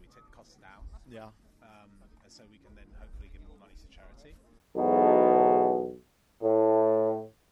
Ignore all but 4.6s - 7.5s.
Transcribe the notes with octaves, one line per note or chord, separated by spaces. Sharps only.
B1 E2 G#2 B2
A2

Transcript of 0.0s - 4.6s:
We take the costs down, Yeah. um, and so we can then hopefully give more money to charity.